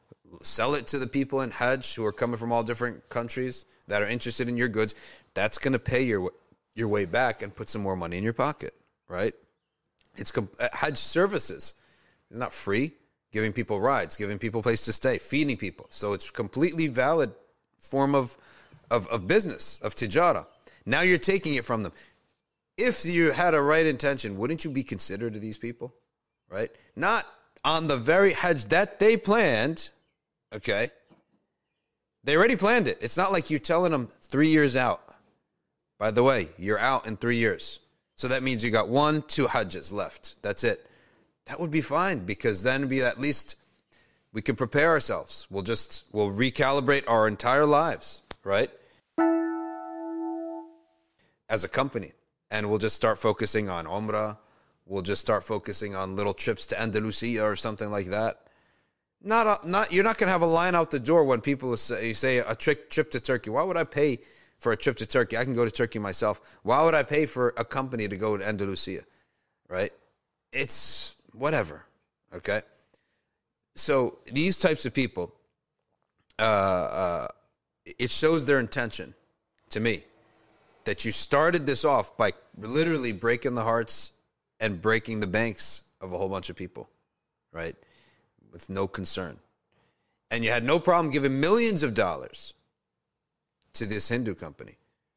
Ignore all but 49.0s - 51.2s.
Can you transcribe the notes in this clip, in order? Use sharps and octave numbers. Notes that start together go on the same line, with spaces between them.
E4 E5 F#5 A5